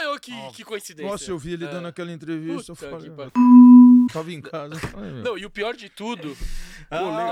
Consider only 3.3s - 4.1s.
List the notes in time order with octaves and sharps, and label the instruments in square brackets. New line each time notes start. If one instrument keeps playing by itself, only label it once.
[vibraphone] B3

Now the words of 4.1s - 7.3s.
eu tava em casa. eu falei, Não, e o pior de tudo.